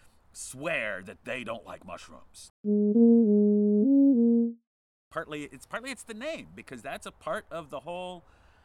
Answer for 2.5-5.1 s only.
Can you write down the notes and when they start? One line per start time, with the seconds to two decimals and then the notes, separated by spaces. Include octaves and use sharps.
2.65 G#3
2.95 A#3
3.25 G#3
3.85 C#4
4.15 A#3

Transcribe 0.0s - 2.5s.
swear that they don't like mushrooms.